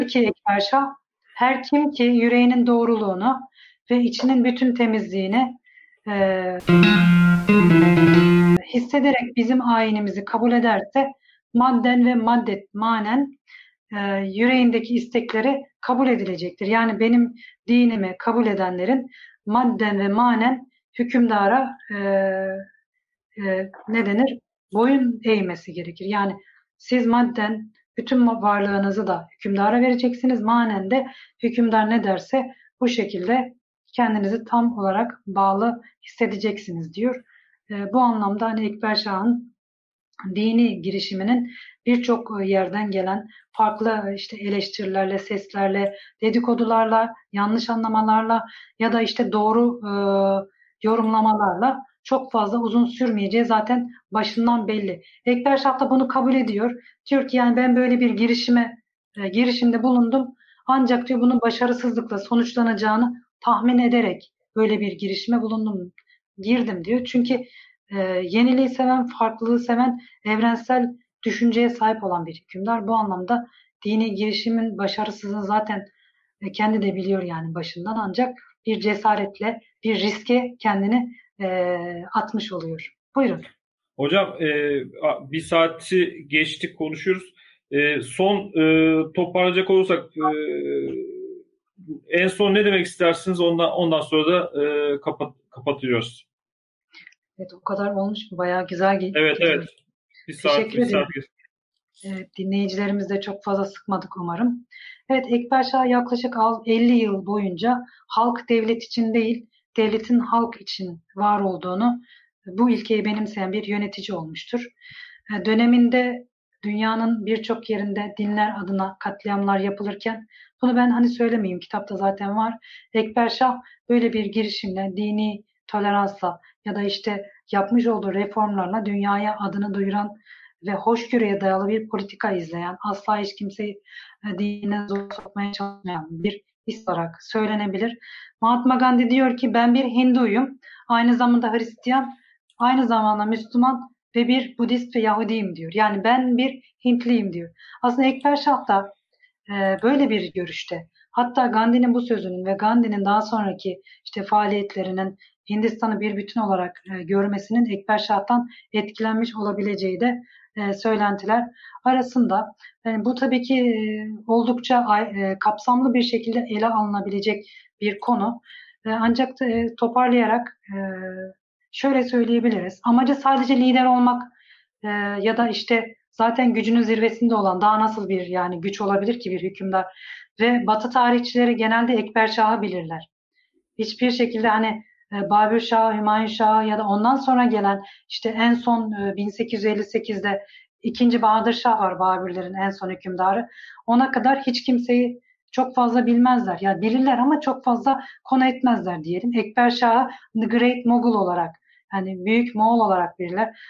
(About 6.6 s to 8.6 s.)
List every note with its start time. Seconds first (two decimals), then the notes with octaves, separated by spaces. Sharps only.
6.69 F3
6.83 G#3
6.95 F3
7.49 G#3
7.60 F3
7.70 E3
7.82 F3
7.97 E3
8.07 E3
8.14 F3